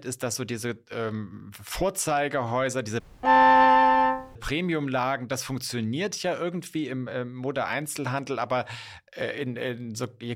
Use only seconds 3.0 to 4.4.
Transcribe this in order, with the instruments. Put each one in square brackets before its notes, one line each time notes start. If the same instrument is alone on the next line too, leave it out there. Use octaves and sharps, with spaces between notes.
[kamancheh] C4 A5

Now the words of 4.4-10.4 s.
Premiumlagen, das funktioniert ja irgendwie im äh, Mode-Einzelhandel, aber äh, in, in so, je